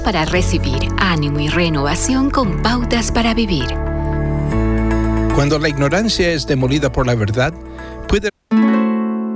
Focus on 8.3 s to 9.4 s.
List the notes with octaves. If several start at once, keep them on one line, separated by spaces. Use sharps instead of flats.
A3
E4
C#4
F#4
C5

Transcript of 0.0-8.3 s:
para recibir ánimo y renovación con pautas para vivir. Cuando la ignorancia es demolida por la verdad, puede